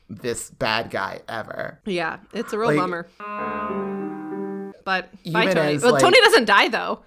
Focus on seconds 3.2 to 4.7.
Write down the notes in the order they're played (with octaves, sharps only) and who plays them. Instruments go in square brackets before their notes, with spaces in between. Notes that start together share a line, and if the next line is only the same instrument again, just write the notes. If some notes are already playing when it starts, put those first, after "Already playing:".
Already playing: [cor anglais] G#3
[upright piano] D2
G3
D#3
G3